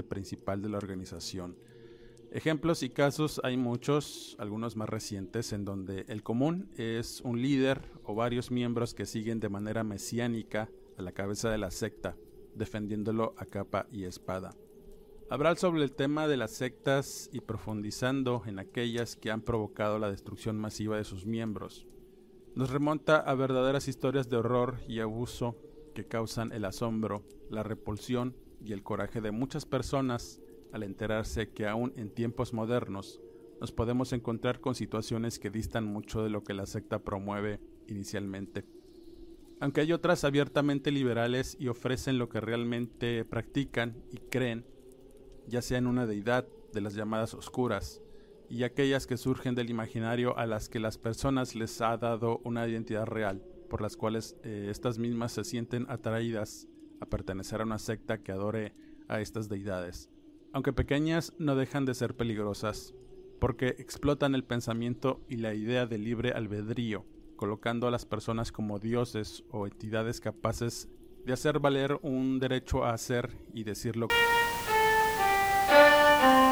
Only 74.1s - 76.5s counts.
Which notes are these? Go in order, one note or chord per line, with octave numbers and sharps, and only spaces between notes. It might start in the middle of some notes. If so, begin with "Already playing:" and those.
Already playing: A#4
A4
G4
D4
C4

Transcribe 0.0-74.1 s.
principal de la organización Ejemplos y casos hay muchos, algunos más recientes, en donde el común es un líder o varios miembros que siguen de manera mesiánica a la cabeza de la secta, defendiéndolo a capa y espada. Hablar sobre el tema de las sectas y profundizando en aquellas que han provocado la destrucción masiva de sus miembros. Nos remonta a verdaderas historias de horror y abuso que causan el asombro, la repulsión y el coraje de muchas personas al enterarse que aún en tiempos modernos nos podemos encontrar con situaciones que distan mucho de lo que la secta promueve inicialmente. Aunque hay otras abiertamente liberales y ofrecen lo que realmente practican y creen, ya sea en una deidad de las llamadas oscuras, y aquellas que surgen del imaginario a las que las personas les ha dado una identidad real, por las cuales eh, estas mismas se sienten atraídas a pertenecer a una secta que adore a estas deidades aunque pequeñas, no dejan de ser peligrosas, porque explotan el pensamiento y la idea de libre albedrío, colocando a las personas como dioses o entidades capaces de hacer valer un derecho a hacer y decir lo